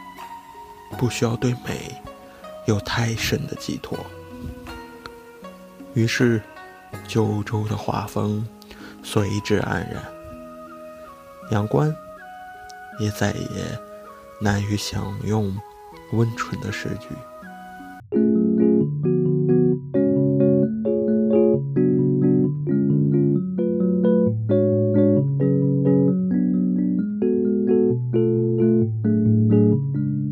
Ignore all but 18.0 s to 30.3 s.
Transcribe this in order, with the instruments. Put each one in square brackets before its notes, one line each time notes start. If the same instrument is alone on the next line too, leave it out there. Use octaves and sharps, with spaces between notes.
[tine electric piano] A3 C#4 F4 G#4
F#3
A3 C#4 F4 G#4
D3
F3 B3 F#4
D3
F3 B3 F#4
C#3
G#3 C#4 F#4 C#5
C#3
G#3 C#4 F#4 C#5
A3
F4 G#4 C#5
A3
F4 G#4 C#5
C#3
F#3 B3 D4 F#4
C#3
F#3 B3 D4 F#4
D3
G#3 C#4 F4
D3
G#3 C#4 F4
F#3
A3 F4 B4
F#3
A3 F4 B4
A2
G#3 D4 F#4 C#5
A2
G#3 D4 F#4 C#5
C#3
F#3 C#4 G#4 B4
C#3
F#3 C#4 G#4 B4
F#3
B3 D4
F#3
B3 D4
G#3
B3 F#4 A4
G#3
B3 F#4 A4
B2
A3 F4 A4
B2
A3 F4 A4
A2
F#3 A3 D4 G#4
A2
F#3 A3 D4 G#4
C#3
G#3 D4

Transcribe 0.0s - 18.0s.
不需要对美有太深的寄托。于是，九州的画风随之黯然，阳关也再也。难于享用温纯的诗句。